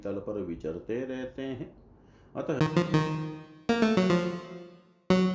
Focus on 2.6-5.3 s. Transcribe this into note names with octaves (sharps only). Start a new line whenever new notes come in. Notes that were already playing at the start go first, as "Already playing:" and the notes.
D#3
F3
D#3
A#3
A3
F#3
F3
F#3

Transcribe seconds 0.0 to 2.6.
तल पर विचरते रहते हैं। अतः